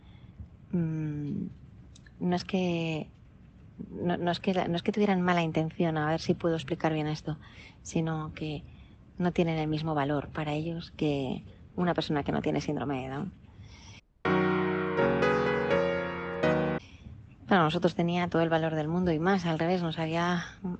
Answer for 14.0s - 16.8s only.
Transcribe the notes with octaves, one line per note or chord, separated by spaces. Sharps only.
F#2 D#3 F#3 F#4 A#4
D#2 C#3 F#3 A#4 C#5
G#4 B4
G#4 B4
F2 F3 A#4 C#5
D#2 D#3 F#3 B4 D#5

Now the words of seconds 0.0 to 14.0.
mm, no es que no, es que, no es que tuvieran mala intención, a ver si puedo explicar bien esto, sino que no tienen el mismo valor para ellos que una persona que no tiene síndrome de Down.